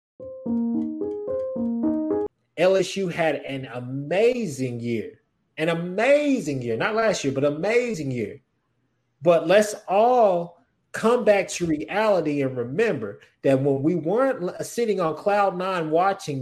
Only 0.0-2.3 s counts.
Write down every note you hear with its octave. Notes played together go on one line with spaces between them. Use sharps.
C5
A#3
D#4
G#4
C5
A#3
D#4
G#4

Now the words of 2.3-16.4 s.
LSU had an amazing year, an amazing year, not last year, but amazing year. But let's all come back to reality and remember that when we weren't sitting on cloud nine watching